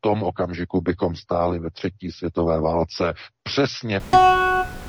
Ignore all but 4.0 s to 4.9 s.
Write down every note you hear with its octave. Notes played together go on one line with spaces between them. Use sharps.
F#4